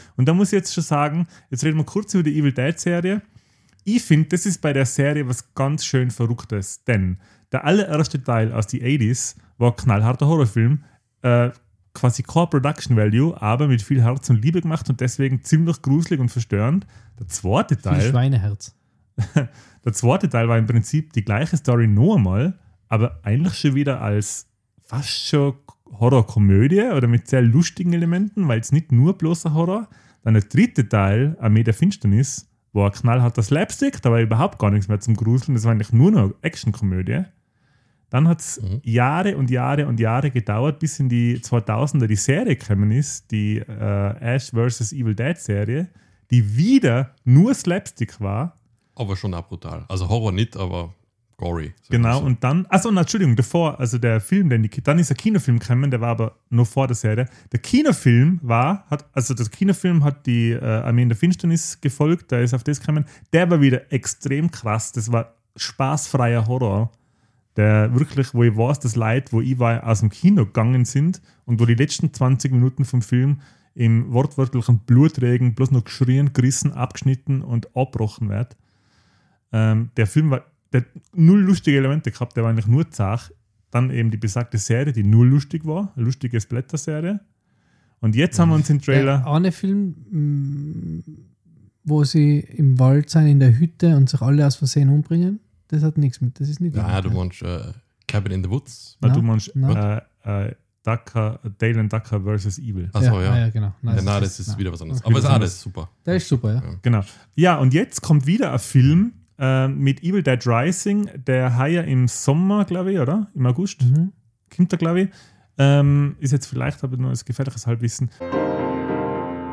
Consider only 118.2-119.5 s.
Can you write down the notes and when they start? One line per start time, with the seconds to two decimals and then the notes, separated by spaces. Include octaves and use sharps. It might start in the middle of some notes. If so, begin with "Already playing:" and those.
Already playing: F2 C5
118.32 D3 G3 A#3 D#4 C5
118.59 F2
118.88 D3 G3 A#3 D#4
119.15 F2